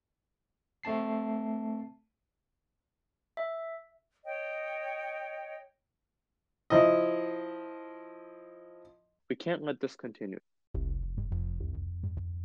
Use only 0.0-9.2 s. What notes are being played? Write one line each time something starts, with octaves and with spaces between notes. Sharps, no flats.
A3 C4 A5 C7
E5
C#5 D#5 G5
F3 E4 D#5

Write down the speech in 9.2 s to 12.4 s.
We can't let this continue.